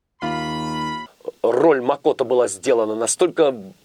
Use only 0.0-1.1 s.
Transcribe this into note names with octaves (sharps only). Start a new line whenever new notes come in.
D#2 F4 B5